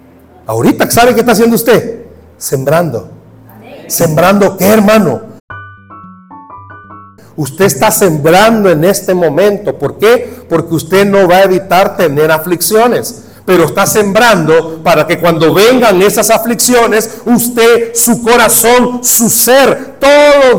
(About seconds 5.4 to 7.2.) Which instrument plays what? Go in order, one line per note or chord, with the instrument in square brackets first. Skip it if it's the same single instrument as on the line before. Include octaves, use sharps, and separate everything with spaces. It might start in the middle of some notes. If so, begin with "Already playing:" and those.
[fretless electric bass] G2 [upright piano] D6 F#6
[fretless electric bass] G2
[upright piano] C#6 E6
[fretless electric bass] F#3
[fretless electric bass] C#4 [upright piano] A5 C#6
[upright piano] B5 D6
[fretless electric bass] G2
[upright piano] D6 F#6
[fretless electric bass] G2
[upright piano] C#6 E6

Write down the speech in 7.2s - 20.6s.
Usted está sembrando en este momento. ¿Por qué? Porque usted no va a evitar tener aflicciones. Pero está sembrando para que cuando vengan esas aflicciones, usted, su corazón, su ser, todo